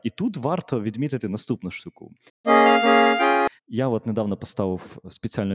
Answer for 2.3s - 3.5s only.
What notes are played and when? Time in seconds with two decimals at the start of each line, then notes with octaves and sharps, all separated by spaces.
2.47 A#3 C#4 G#4 D#5
2.65 F5
2.83 A#3 C#4 G#4
3.19 C#4 F4 G#4 G5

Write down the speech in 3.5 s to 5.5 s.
Я от недавно поставив спеціально